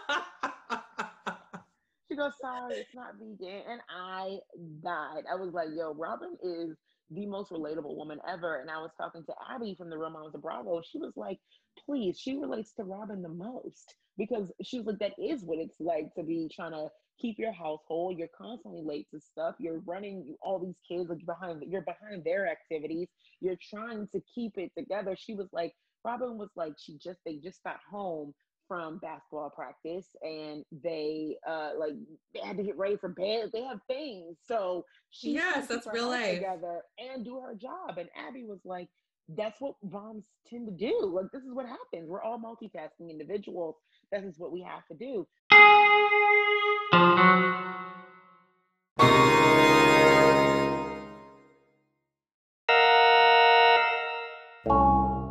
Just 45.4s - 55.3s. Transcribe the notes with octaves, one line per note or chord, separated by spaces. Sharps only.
G#4
F3
F#3
C#2 C3 D#3 D#4 C6 C#6
A#4 D#5 F5 F#5 A#5 E6
C2 A2 C#4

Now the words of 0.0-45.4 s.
she goes, "Sorry, it's not vegan," and I died. I was like, "Yo, Robin is." The most relatable woman ever. And I was talking to Abby from the Real Mamas of Bravo. She was like, please, she relates to Robin the most because she was like, that is what it's like to be trying to keep your household. You're constantly late to stuff. You're running all these kids like behind, you're behind their activities. You're trying to keep it together. She was like, Robin was like, she just, they just got home from basketball practice and they uh like they had to get ready for bed. They have things. So she yes that's real life. together and do her job. And abby was like that's what moms tend to do. Like this is what happens. We're all multitasking individuals. This is what we have to do.